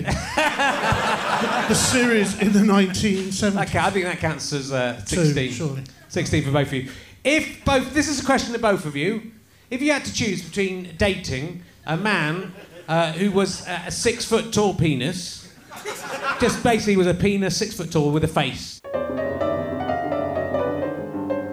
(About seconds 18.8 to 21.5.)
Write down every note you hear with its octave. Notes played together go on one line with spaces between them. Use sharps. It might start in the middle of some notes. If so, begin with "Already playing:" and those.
C#5
E2 C5 D5
C3
C#5 D#5
F#1
D#3 D5 E5
E2
C3
F#5
F2 D#5 F5
D3
D5 E5
F#1
F#3 C#5 D#5
F2 D5
B4 C#5
D3
D#3 C5
G#3
G2
C#4 C5